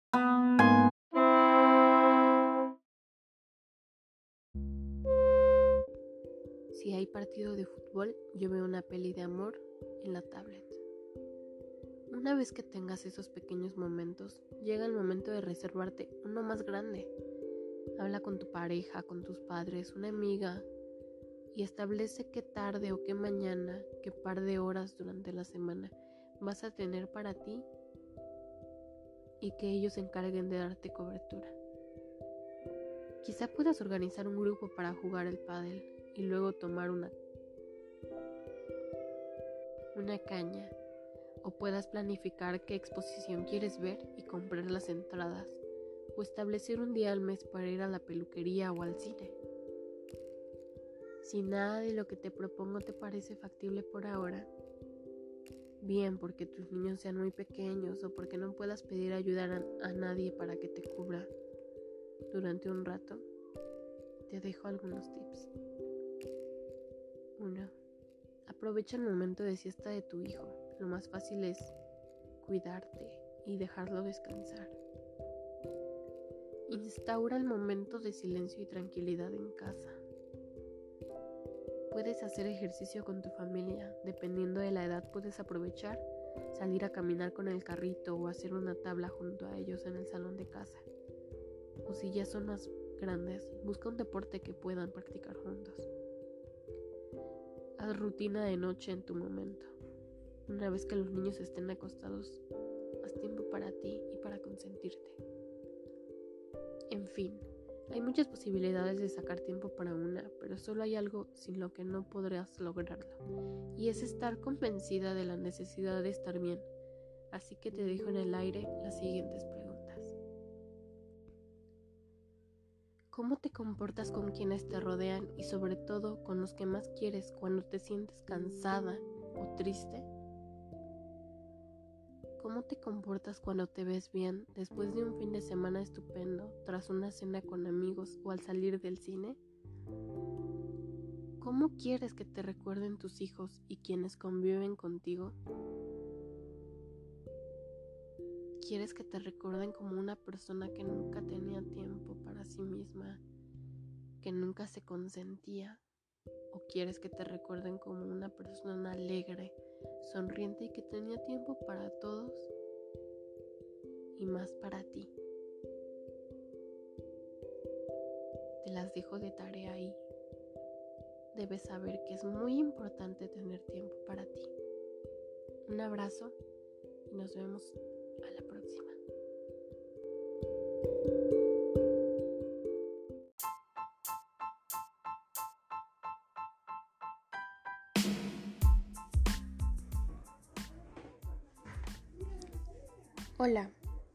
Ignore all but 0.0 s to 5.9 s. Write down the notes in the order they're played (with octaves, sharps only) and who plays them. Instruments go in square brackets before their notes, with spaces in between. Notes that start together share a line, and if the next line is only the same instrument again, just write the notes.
[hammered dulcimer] B3
[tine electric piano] G#2 A#3 C6 [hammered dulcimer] G#5
[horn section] C4 E4
[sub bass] C#2
[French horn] C5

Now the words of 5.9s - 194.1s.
Si hay partido de fútbol, yo veo una peli de amor en la tablet. Una vez que tengas esos pequeños momentos, llega el momento de reservarte uno más grande. Habla con tu pareja, con tus padres, una amiga, y establece qué tarde o qué mañana, qué par de horas durante la semana vas a tener para ti y que ellos se encarguen de darte cobertura. Quizá puedas organizar un grupo para jugar el pádel y luego tomar una una caña o puedas planificar qué exposición quieres ver y comprar las entradas o establecer un día al mes para ir a la peluquería o al cine. Si nada de lo que te propongo te parece factible por ahora, bien porque tus niños sean muy pequeños o porque no puedas pedir ayuda a, nadie para que te cubra durante un rato, te dejo algunos tips. 1. Aprovecha el momento de siesta de tu hijo. Lo más fácil es cuidarte y dejarlo descansar. Instaura el momento de silencio y tranquilidad en casa. Puedes hacer ejercicio con tu familia, dependiendo de la edad puedes aprovechar, salir a caminar con el carrito o hacer una tabla junto a ellos en el salón de casa. O si ya son más grandes, busca un deporte que puedan practicar juntos. Haz rutina de noche en tu momento. Una vez que los niños estén acostados, haz tiempo para ti y para consentirte. En fin, hay muchas posibilidades de sacar tiempo para una, pero solo hay algo sin lo que no podrás lograrlo, y es estar convencida de la necesidad de estar bien. Así que te dejo en el aire las siguientes preguntas. ¿Cómo te comportas con quienes te rodean y sobre todo con los que más quieres cuando te sientes cansada o triste? ¿Cómo te comportas cuando te ves bien después de un fin de semana estupendo, tras una cena con amigos o al salir del cine? ¿Cómo quieres que te recuerden tus hijos y quienes conviven contigo? ¿Quieres que te recuerden como una persona que nunca tenía tiempo para sí misma, que nunca se consentía? ¿O quieres que te recuerden como una persona alegre, sonriente y que tenía tiempo para todos y más para ti. Te las dejo de tarea ahí. Debes saber que es muy importante tener tiempo para ti. Un abrazo y nos vemos a la próxima. Hola,